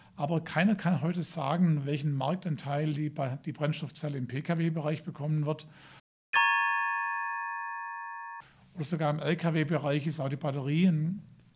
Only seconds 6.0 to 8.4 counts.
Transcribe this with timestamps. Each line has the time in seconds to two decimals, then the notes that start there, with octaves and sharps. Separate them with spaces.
6.33 A#5 C#6 G#6 A6 D#7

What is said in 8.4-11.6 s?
Oder sogar im Lkw-Bereich ist auch die Batterie ein